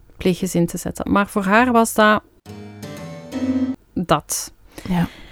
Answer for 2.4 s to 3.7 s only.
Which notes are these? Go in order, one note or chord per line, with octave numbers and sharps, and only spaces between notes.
G#2 A#3
D3 G3 C4
E2 A4
F#2 A#2 D3 B3 C4 D#4